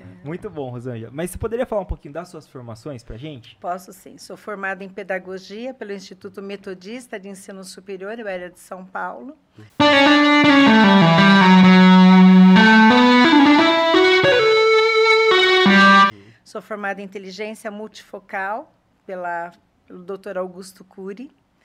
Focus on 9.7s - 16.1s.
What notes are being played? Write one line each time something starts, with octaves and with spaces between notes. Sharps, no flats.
D4
C#4
D4
D4
C#4
A3
G3
E3
G3
F#3
F#3
A3
B3
E4
D4
C#4
D4
E4
F#4
C#5
B4
A4
F#4
G3